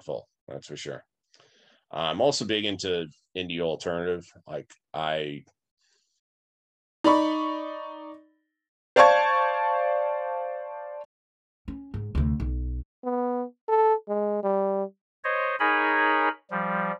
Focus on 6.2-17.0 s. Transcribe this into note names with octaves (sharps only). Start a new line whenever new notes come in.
D#4 D5 B5 C#6
C5 D5 F5 A5 C#6 G#6
C#4
G#2
D2 C3
B1
B3
A4
G#3
G3
C5 C#5 D#5
D#4 G#4 A#4 C#5 G#5 B5
F3 G3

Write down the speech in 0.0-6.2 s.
full, that's for sure. I'm also big into indie alternative. Like I